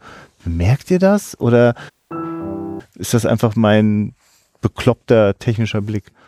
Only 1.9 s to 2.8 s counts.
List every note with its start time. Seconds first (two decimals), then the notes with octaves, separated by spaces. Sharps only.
2.11 E3 E6
2.41 G2